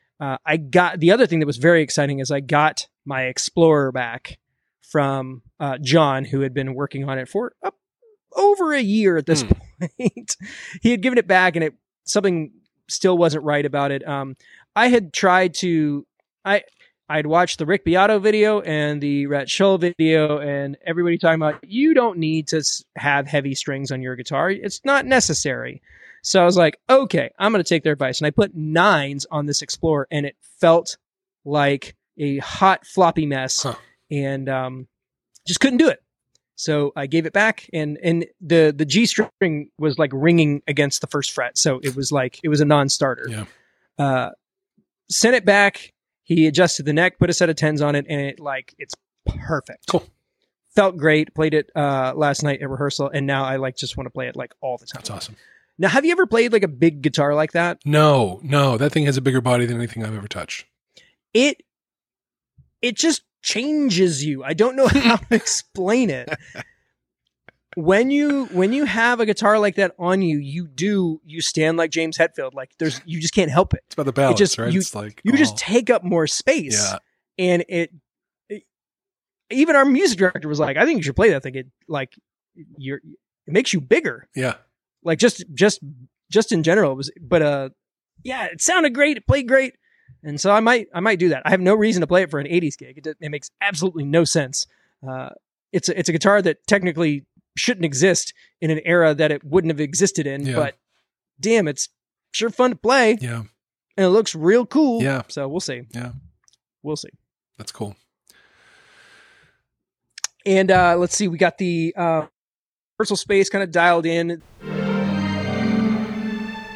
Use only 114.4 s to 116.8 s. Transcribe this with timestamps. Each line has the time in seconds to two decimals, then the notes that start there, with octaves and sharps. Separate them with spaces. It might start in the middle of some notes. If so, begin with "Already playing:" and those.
114.58 D#3 G3 A#3 A4 A#4 C5
114.97 G2 D#5 A#5 G6 C7
115.37 C3 G3 A3 F#5 D6 C7
115.74 G#3 A3
116.05 A5